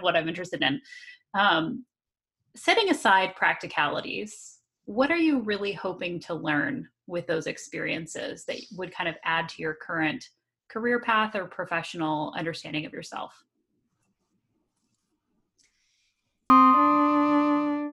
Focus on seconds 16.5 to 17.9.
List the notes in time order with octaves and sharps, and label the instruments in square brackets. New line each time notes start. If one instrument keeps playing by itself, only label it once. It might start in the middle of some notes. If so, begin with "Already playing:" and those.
Already playing: [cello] C4 [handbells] C6 D#6
[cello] D4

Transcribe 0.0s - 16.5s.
what I'm interested in. Um, setting aside practicalities, what are you really hoping to learn with those experiences that would kind of add to your current career path or professional understanding of yourself?